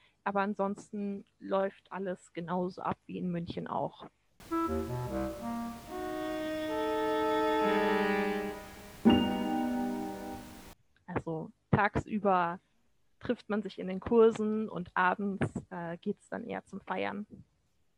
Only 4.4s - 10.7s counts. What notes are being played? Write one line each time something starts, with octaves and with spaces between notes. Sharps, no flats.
E4
D#2
B2
C2
A#3
D#4 F#4
A4
G3 G#3
G3 B3 D#4 F7